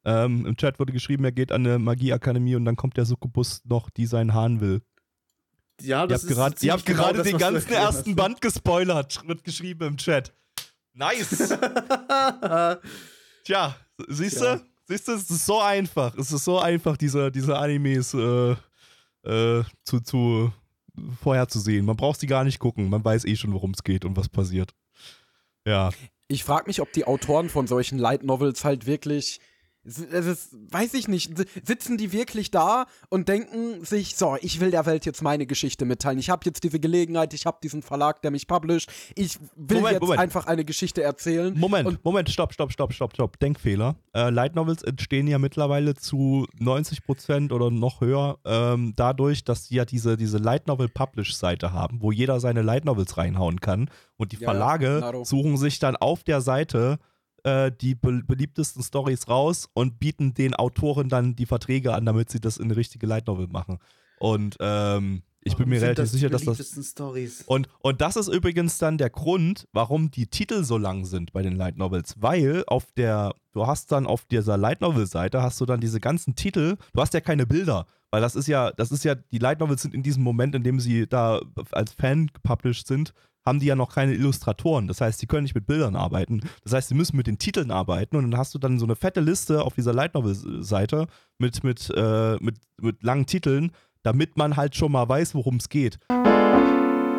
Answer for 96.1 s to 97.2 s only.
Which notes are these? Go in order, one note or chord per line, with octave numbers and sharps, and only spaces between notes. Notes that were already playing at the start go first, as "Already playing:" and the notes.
Already playing: B3
G#3 D4 F4 A4
B3 C#4 F4 A4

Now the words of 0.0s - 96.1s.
Ähm, Im Chat wurde geschrieben, er geht an eine Magieakademie und dann kommt der Succubus noch, die seinen Hahn will. Ja, Ihr das habt gerade, ihr habt genau gerade das, den ganzen ersten hast. Band gespoilert, wird geschrieben im Chat. Nice! Tja, siehst du? Ja. Siehst du, es ist so einfach. Es ist so einfach, diese, diese Animes äh, äh, zu, zu vorherzusehen. Man braucht sie gar nicht gucken. Man weiß eh schon, worum es geht und was passiert. Ja. Ich frage mich, ob die Autoren von solchen Light Novels halt wirklich, es ist, weiß ich nicht, si- sitzen die wirklich da und denken sich, so, ich will der Welt jetzt meine Geschichte mitteilen. Ich habe jetzt diese Gelegenheit, ich habe diesen Verlag, der mich published. Ich will Moment, jetzt Moment. einfach eine Geschichte erzählen. Moment, Moment, stopp, stopp, stopp, stopp, stopp. Denkfehler. Äh, Light Novels entstehen ja mittlerweile zu 90% oder noch höher ähm, dadurch, dass sie ja diese, diese Light Novel Publish-Seite haben, wo jeder seine Light Novels reinhauen kann. Und die Ja, Verlage Naro. suchen sich dann auf der Seite äh, die be beliebtesten Stories raus und bieten den Autoren dann die Verträge an, damit sie das in eine richtige Light Novel machen. Und ähm, ich bin mir relativ das sicher, die dass das beliebtesten Stories. und, und das ist übrigens dann der Grund, warum die Titel so lang sind bei den Light Novels, weil auf der, du hast dann auf dieser Light Novel Seite hast du dann diese ganzen Titel, du hast ja keine Bilder, weil das ist ja, das ist ja, die Light Novels sind in diesem Moment, in dem sie da als Fan gepublished sind, haben die ja noch keine Illustratoren. Das heißt, sie können nicht mit Bildern arbeiten. Das heißt, sie müssen mit den Titeln arbeiten und dann hast du dann so eine fette Liste auf dieser Light Novel Seite mit, mit, äh, mit, mit langen Titeln, damit man halt schon mal weiß, worum es geht.